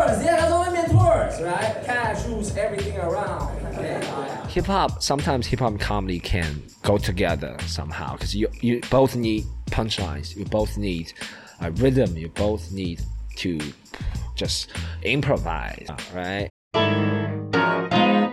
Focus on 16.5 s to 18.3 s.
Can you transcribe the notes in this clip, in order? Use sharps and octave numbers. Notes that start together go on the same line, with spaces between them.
G#2 D#3 G3 E4 A4 D5
E2 F3 C#4 F#4 A#4 D#5
F3 G#3 B3 D#4 F4 B4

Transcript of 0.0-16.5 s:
Yeah, that's all right? Cashews, everything around. Yeah. Hip hop, sometimes hip hop and comedy can go together somehow because you, you both need punchlines, you both need a rhythm, you both need to just improvise, right?